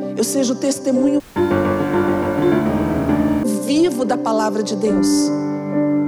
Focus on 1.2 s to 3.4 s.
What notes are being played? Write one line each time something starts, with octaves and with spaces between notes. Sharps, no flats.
G2 F4
G1
G1
D3
G2 F4
G1
G1
D3 F4
D2 E4
E1 D#4
E3
E4
C#3
D2 D4
D#4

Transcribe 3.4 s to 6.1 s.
vivo da palavra de Deus.